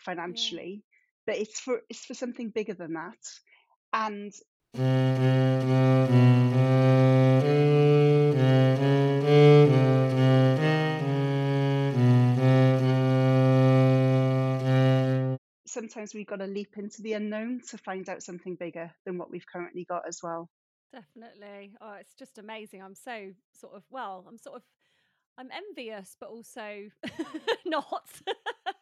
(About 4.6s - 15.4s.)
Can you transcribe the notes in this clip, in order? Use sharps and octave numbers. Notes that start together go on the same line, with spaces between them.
C3
C3
C3
B2
C3
D3
C3
C#3
D3
C3
C3
D#3
C#3
B2
C3
C3
C3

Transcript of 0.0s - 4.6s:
financially, but it's for it's for something bigger than that. And